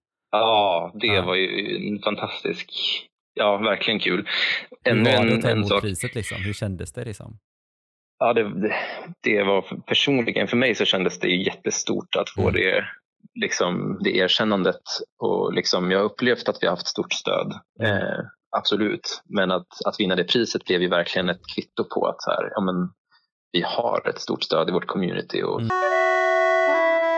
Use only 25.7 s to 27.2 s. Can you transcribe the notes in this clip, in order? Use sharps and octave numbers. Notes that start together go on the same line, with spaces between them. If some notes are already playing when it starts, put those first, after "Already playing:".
Already playing: F#4
D5
E5
D4
E4
E4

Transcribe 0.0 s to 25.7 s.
Ja, det Ja. var ju en fantastisk, ja verkligen kul. Hur Ännu var det att ta emot priset liksom? Hur kändes det liksom? Ja, det, det, var personligen för mig så kändes det jättestort att få Mm. det, liksom, det erkännandet. Och liksom, jag har upplevt att vi har haft stort stöd. Mm. Eh, absolut. Men att, att vinna det priset blev ju verkligen ett kvitto på att så här, ja, men, vi har ett stort stöd i vårt community och Mm.